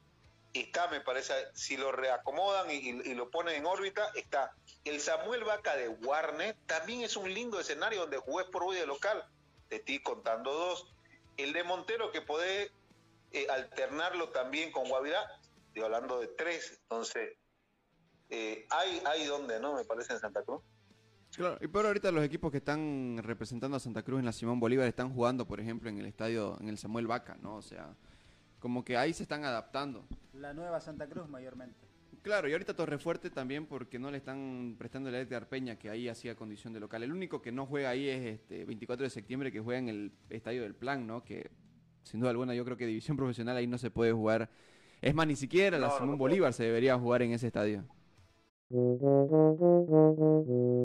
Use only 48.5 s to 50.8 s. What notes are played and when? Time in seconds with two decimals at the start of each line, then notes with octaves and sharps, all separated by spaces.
48.72 B2
49.02 C#3
49.30 D#3
49.60 F3
49.90 D#3
50.18 D#3
50.47 B2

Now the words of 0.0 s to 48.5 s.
está, me parece, si lo reacomodan y lo ponen en órbita, está. El Samuel Vaca de Warner también es un lindo escenario donde jugués por hoy de local. Te estoy contando dos. El de Montero que podés eh, alternarlo también con Guavirá, estoy hablando de tres, entonces eh, hay, hay donde, ¿no? Me parece en Santa Cruz. Claro, y por ahorita los equipos que están representando a Santa Cruz en la Simón Bolívar están jugando, por ejemplo, en el estadio, en el Samuel Vaca, ¿no? O sea, como que ahí se están adaptando. La nueva Santa Cruz mayormente. Claro, y ahorita Torrefuerte también porque no le están prestando el Edgar Peña, que ahí hacía condición de local. El único que no juega ahí es este 24 de septiembre, que juega en el estadio del Plan, ¿no? Que sin duda alguna yo creo que división profesional ahí no se puede jugar. Es más, ni siquiera la No, Simón. Bolívar se debería jugar en ese estadio.